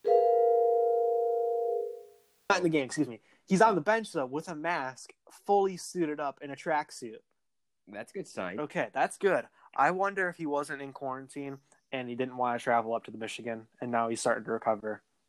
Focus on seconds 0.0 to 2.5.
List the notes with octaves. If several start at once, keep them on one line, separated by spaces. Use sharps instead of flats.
G#4 A#4 B4 F5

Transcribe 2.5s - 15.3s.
not in the game, excuse me. He's on the bench, though, with a mask, fully suited up in a tracksuit. That's a good sign. Okay, that's good. I wonder if he wasn't in quarantine and he didn't want to travel up to the Michigan, and now he's starting to recover.